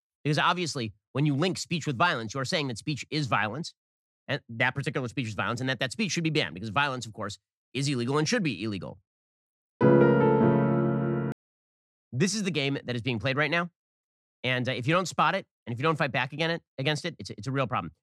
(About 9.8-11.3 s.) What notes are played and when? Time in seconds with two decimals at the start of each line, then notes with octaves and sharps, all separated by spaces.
9.81 C#2 C#3 F3 A3 B4
10.01 A#4
10.20 A4
10.40 C#3 F3 A3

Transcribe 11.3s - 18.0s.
This is the game that is being played right now. And uh, if you don't spot it, and if you don't fight back again it, against it, it's, it's a real problem.